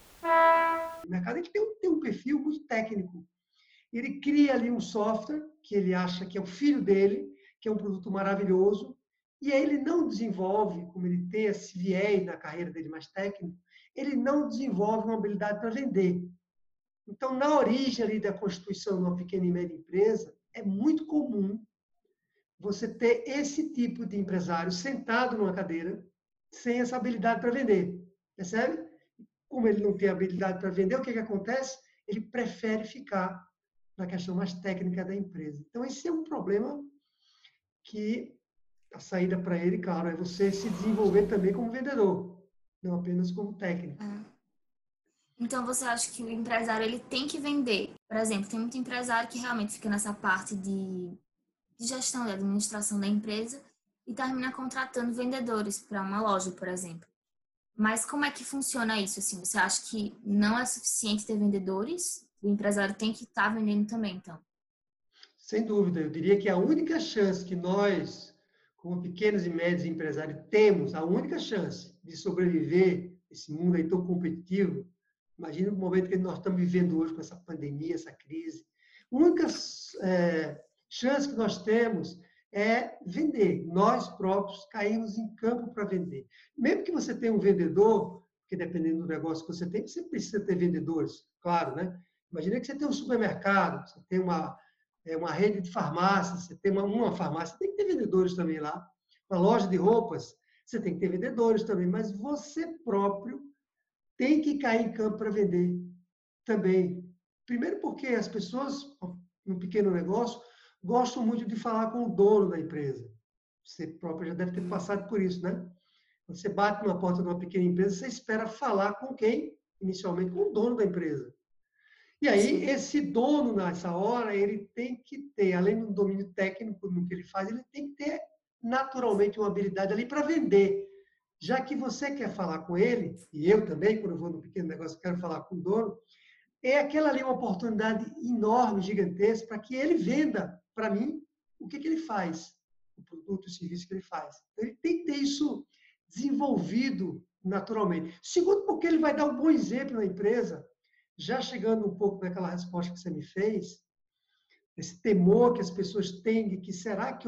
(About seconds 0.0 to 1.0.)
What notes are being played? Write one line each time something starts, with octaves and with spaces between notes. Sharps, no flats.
E4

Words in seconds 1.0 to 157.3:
do mercado. Ele tem um, tem um perfil muito técnico. Ele cria ali um software que ele acha que é o filho dele, que é um produto maravilhoso, e ele não desenvolve, como ele tem esse viés na carreira dele mais técnico, ele não desenvolve uma habilidade para vender. Então, na origem ali da constituição de uma pequena e média empresa, é muito comum você ter esse tipo de empresário sentado numa cadeira sem essa habilidade para vender. Percebe? Como ele não tem habilidade para vender, o que, que acontece? Ele prefere ficar na questão mais técnica da empresa. Então, esse é um problema que a saída para ele, claro, é você se desenvolver também como vendedor, não apenas como técnico. É. Então você acha que o empresário ele tem que vender? Por exemplo, tem muito empresário que realmente fica nessa parte de, de gestão, de administração da empresa e termina contratando vendedores para uma loja, por exemplo. Mas como é que funciona isso? Assim, você acha que não é suficiente ter vendedores? O empresário tem que estar tá vendendo também, então? Sem dúvida. Eu diria que a única chance que nós, como pequenos e médios empresários, temos, a única chance de sobreviver esse mundo aí tão competitivo, Imagina o momento que nós estamos vivendo hoje com essa pandemia, essa crise. A única é, chance que nós temos é vender. Nós próprios caímos em campo para vender. Mesmo que você tenha um vendedor, porque dependendo do negócio que você tem, você precisa ter vendedores, claro, né? Imagina que você tem um supermercado, você tem uma, é, uma rede de farmácias, você tem uma, uma farmácia, tem que ter vendedores também lá. Uma loja de roupas, você tem que ter vendedores também, mas você próprio tem que cair em campo para vender também. Primeiro porque as pessoas, no pequeno negócio, gostam muito de falar com o dono da empresa. Você próprio já deve ter passado por isso, né? Quando você bate na porta de uma pequena empresa, você espera falar com quem? Inicialmente com o dono da empresa. E aí, esse dono, nessa hora, ele tem que ter, além do domínio técnico no que ele faz, ele tem que ter naturalmente uma habilidade ali para vender já que você quer falar com ele, e eu também, quando eu vou no pequeno negócio, quero falar com o dono, é aquela ali uma oportunidade enorme, gigantesca, para que ele venda para mim o que, que ele faz. o produto, o serviço que ele faz. Então, ele tem que ter isso desenvolvido naturalmente. Segundo, porque ele vai dar um bom exemplo na empresa, já chegando um pouco naquela resposta que você me fez, esse temor que as pessoas têm de que será que